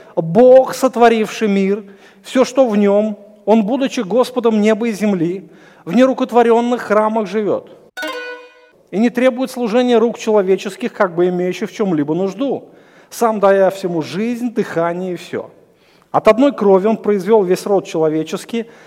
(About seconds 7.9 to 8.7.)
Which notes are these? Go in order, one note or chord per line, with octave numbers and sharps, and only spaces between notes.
F#5
D#4
C5
B4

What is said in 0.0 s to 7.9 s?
«Бог, сотворивший мир, все, что в нем, Он, будучи Господом неба и земли, в нерукотворенных храмах живет